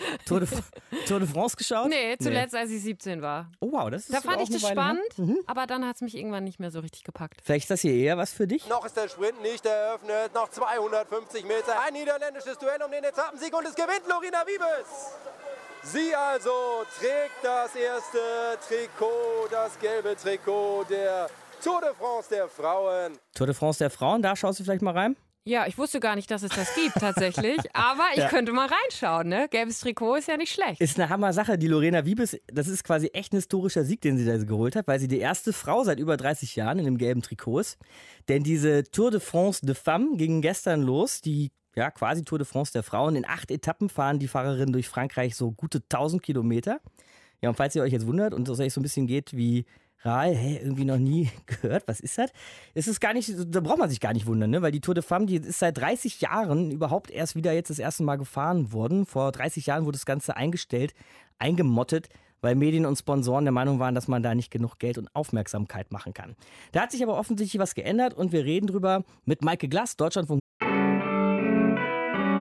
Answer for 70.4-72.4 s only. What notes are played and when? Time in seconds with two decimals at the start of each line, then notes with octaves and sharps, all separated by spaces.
70.62 C#3 G3 B3 F#4 A4
71.00 G3 D4 A4
71.38 C#3 F#3 A3
71.77 B3 E4 B4
72.14 G3 C#4 F#4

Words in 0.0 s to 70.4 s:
Tour de, Tour de France geschaut? Nee, zuletzt, nee. als ich 17 war. Oh wow, das ist Da fand ich das spannend, mhm. aber dann hat es mich irgendwann nicht mehr so richtig gepackt. Vielleicht ist das hier eher was für dich? Noch ist der Sprint nicht eröffnet, noch 250 Meter. Ein niederländisches Duell um den Etappensieg und es gewinnt Lorina Wiebes. Sie also trägt das erste Trikot, das gelbe Trikot der Tour de France der Frauen. Tour de France der Frauen, da schaust du vielleicht mal rein? Ja, ich wusste gar nicht, dass es das gibt tatsächlich, aber ich ja. könnte mal reinschauen, ne? Gelbes Trikot ist ja nicht schlecht. Ist eine Hammer Sache. Die Lorena Wiebes, das ist quasi echt ein historischer Sieg, den sie da geholt hat, weil sie die erste Frau seit über 30 Jahren in dem gelben Trikot ist. Denn diese Tour de France de Femme ging gestern los, die ja, quasi Tour de France der Frauen. In acht Etappen fahren die Fahrerinnen durch Frankreich so gute 1000 Kilometer. Ja, und falls ihr euch jetzt wundert und es euch so ein bisschen geht wie Ral, hä, irgendwie noch nie gehört, was ist das? Es ist gar nicht, da braucht man sich gar nicht wundern, ne? weil die Tour de Femme, die ist seit 30 Jahren überhaupt erst wieder jetzt das erste Mal gefahren worden. Vor 30 Jahren wurde das Ganze eingestellt, eingemottet, weil Medien und Sponsoren der Meinung waren, dass man da nicht genug Geld und Aufmerksamkeit machen kann. Da hat sich aber offensichtlich was geändert und wir reden drüber mit Maike Glass, Deutschlandfunk